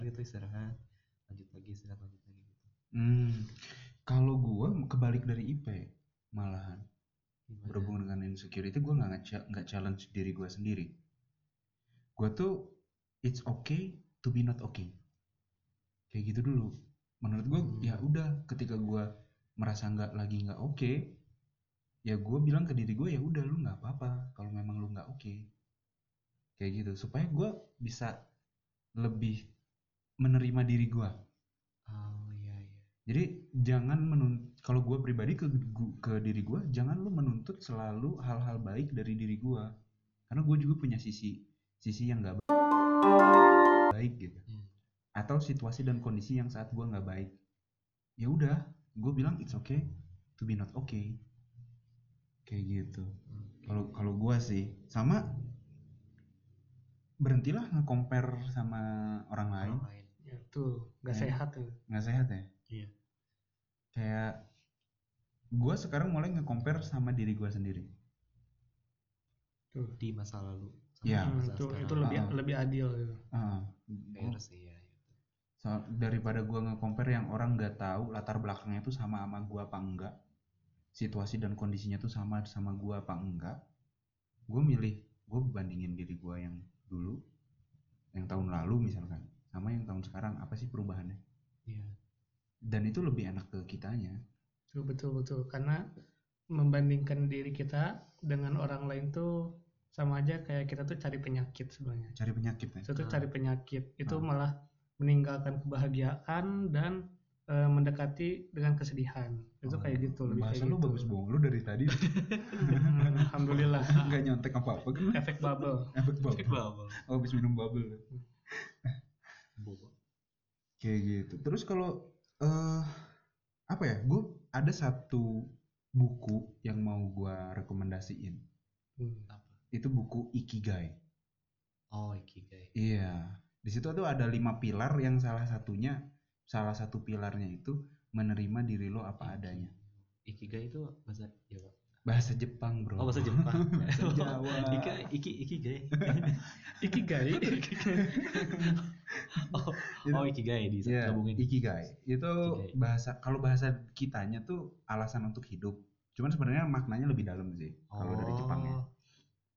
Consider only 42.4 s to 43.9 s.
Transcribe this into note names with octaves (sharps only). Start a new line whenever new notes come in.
D4
C6
G3
F4
A#5
C6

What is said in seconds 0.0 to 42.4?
gitu istirahat lanjut lagi istirahat lanjut lagi gitu Hmm. Kalau gua kebalik dari IP malahan Gimana? berhubungan dengan insecurity gua nggak nggak challenge diri gua sendiri. Gua tuh it's okay to be not okay. Kayak gitu dulu. Menurut gua Hmm. ya udah ketika gua merasa nggak lagi nggak oke, ya gua bilang ke diri gua ya udah lu nggak apa-apa kalau memang lu nggak oke. Kayak gitu supaya gua bisa lebih menerima diri gua. oh iya iya Jadi jangan menuntut kalau gue pribadi ke ke diri gue jangan lu menuntut selalu hal-hal baik dari diri gue karena gue juga punya sisi sisi yang nggak